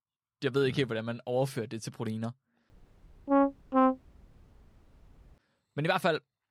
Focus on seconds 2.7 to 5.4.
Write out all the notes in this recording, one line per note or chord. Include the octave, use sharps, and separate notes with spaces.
C#4
C4